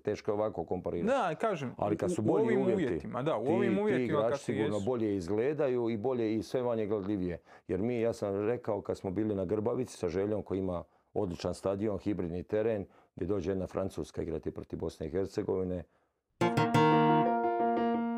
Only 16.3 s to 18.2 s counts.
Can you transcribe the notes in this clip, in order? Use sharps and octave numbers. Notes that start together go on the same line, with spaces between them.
F3 A#3
D#3 A#3
D#3 A#4
A#3
F4
A#4
F4
A#3
A#3
A#3